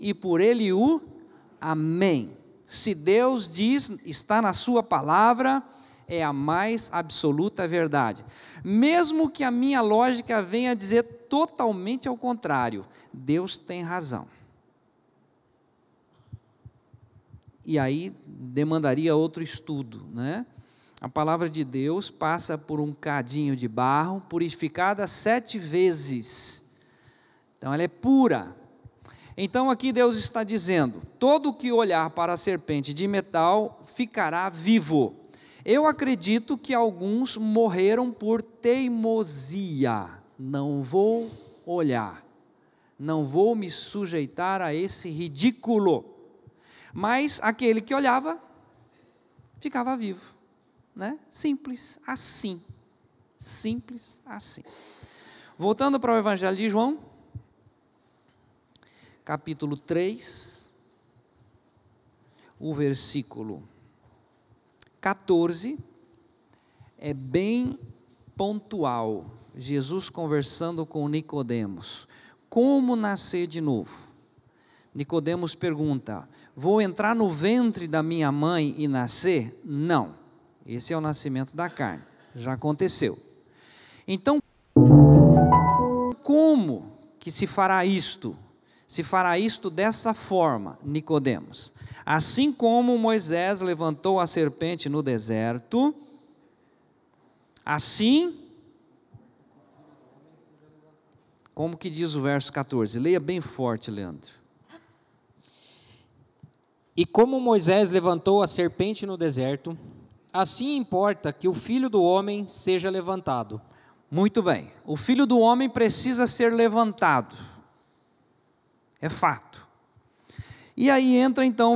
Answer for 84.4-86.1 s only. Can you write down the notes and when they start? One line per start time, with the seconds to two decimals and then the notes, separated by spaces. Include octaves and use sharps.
84.76 B2
84.90 D2
85.15 E2
85.37 F#5
85.52 B5
85.78 B3